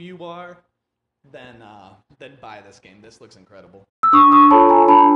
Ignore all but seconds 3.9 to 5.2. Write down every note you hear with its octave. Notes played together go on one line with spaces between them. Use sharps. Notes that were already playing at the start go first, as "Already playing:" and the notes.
E6
D4 C#6 D#6
C#6 D#6
F4 A4 C#5 A5 B5
G#5 A#5
D4 A5 B5